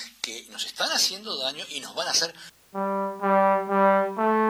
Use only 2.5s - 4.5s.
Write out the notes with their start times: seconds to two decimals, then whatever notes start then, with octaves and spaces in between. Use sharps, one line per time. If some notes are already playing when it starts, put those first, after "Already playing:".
2.74 G3
3.21 G3
3.69 G3
4.17 A3